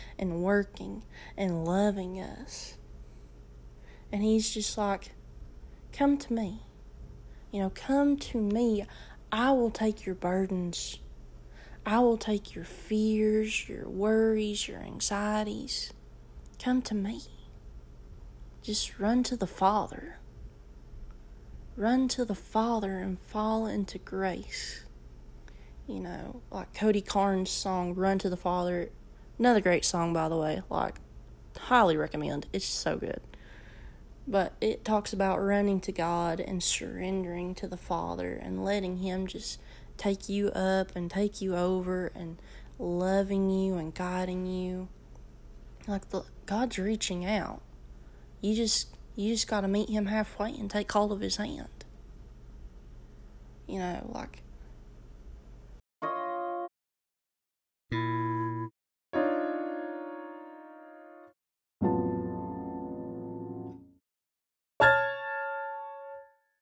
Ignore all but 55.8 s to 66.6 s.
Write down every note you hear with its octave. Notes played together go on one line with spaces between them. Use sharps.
F4 C#5 D#5
A#2 E4
D4 D#4 F4 C#5
A1 F2 F#3 B3 F4 A5
C#5 A5 F6 G#6 A6